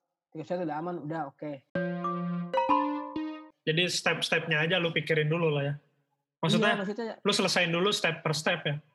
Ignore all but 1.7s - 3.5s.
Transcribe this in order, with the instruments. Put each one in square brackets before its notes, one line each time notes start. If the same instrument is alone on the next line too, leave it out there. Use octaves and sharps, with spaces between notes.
[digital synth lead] F3 [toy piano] C#5
[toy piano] D6
[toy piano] C5 A#5 [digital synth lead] B5
[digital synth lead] D4 [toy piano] A5 B5 C6
[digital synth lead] D#4